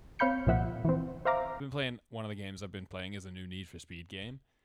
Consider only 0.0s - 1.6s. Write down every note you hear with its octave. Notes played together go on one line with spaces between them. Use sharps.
C4 C#5 F5 B5 G6 C#7
C2 A#2 F3 E5 F#5
E3 C4
C5 E5 F5 A#5 D6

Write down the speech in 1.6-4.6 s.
been playing one of the games I've been playing is a new Need for Speed game,